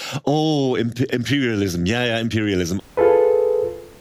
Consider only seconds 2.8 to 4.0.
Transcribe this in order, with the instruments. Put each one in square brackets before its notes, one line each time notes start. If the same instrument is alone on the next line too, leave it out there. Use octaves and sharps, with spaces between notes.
[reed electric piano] F4 G#4 A4 B4